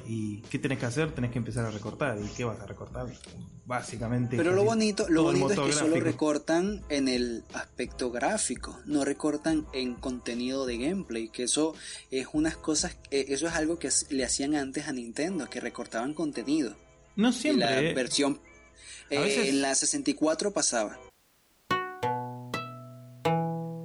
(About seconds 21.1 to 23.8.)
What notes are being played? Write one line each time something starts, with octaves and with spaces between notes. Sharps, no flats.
F#4
B2
E5
E3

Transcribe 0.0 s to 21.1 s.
¿Y qué tenés que hacer? Tenés que empezar a recortar. ¿Y qué vas a recortar? Básicamente. Pero lo bonito, lo bonito es que solo recortan en el aspecto gráfico, no recortan en contenido de gameplay. Que eso es unas cosas, eh, eso es algo que le hacían antes a Nintendo, que recortaban contenido. No siempre. la eh. versión eh, en la 64 pasaba.